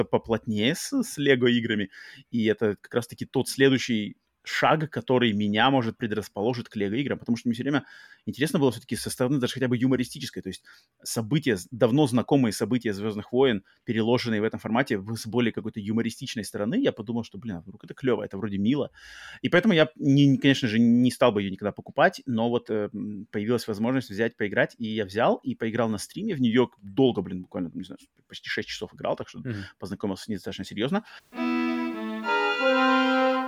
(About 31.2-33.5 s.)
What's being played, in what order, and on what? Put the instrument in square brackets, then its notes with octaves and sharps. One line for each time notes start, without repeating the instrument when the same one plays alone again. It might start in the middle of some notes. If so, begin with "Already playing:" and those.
[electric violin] B3 E4
A3
[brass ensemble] D4 G#4 A#5 [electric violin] B4 F6
[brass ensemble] C4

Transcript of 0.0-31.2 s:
поплотнее с, с Лего-играми. И это как раз-таки тот следующий шаг, который меня, может, предрасположит к лего-играм, потому что мне все время интересно было все-таки со стороны даже хотя бы юмористической, то есть события, давно знакомые события «Звездных войн», переложенные в этом формате с более какой-то юмористичной стороны, я подумал, что, блин, вдруг это клево, это вроде мило. И поэтому я, не, конечно же, не стал бы ее никогда покупать, но вот э, появилась возможность взять, поиграть, и я взял и поиграл на стриме в Нью-Йорк долго, блин, буквально, не знаю, почти 6 часов играл, так что mm-hmm. познакомился с ней достаточно серьезно.